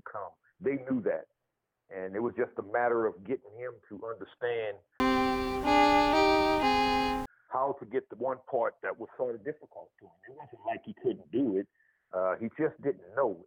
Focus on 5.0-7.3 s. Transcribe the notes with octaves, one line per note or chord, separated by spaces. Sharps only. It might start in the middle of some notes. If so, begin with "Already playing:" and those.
Already playing: C4 G4
D4 G#4
D#4 G4
C4 G#4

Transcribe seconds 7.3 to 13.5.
how to get the one part that was sort of difficult to him. It wasn't like he couldn't do it. Uh, he just didn't know.